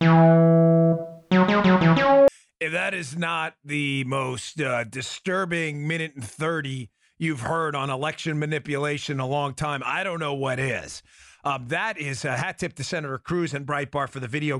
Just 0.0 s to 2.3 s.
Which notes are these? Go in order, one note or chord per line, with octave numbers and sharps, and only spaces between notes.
E3
F#3
G#3
F#3
E3
C#4